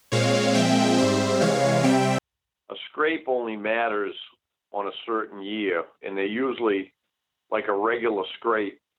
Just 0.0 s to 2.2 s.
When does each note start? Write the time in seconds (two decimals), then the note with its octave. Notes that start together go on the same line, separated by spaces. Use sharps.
0.12 A#2 G#3 C4 C#5 F5
0.54 A#2 F3 G#3 C4 E5 G5
0.98 G#2 G3 C4 C5 E5
1.41 C3 E3 G#3 C#5 F5
1.84 C3 G3 C4 E5 G5